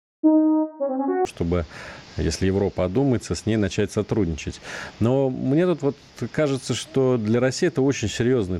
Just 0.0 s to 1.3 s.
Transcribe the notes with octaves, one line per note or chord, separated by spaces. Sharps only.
D#4
C#4
C4
C#4
F#4